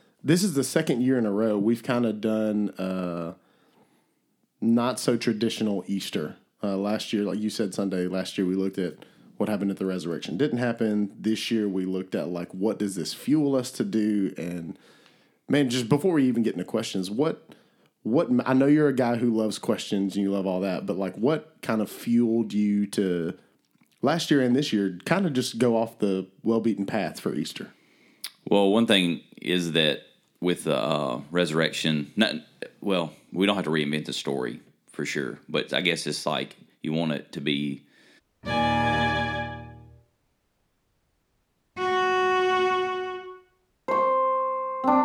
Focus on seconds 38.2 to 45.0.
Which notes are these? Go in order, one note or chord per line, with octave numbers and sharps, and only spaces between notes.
D#2 A#2 D5 G#5
F#4
C5 C#6
C4 D4